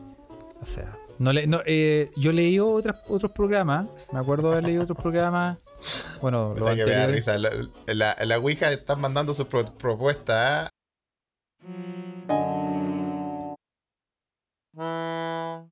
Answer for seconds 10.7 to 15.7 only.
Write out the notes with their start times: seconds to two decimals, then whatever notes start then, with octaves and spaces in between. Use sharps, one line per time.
11.63 F3 F#3
12.29 F#2 D3 F#3 D#5 G#5
14.76 E3